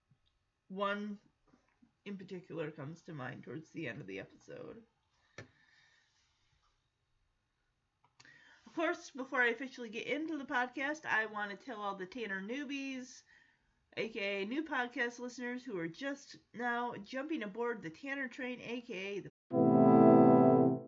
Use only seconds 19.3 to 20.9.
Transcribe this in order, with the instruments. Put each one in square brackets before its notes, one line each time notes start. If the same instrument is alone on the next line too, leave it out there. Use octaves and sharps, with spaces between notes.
[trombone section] A2 C3 E3 A3 B3 E4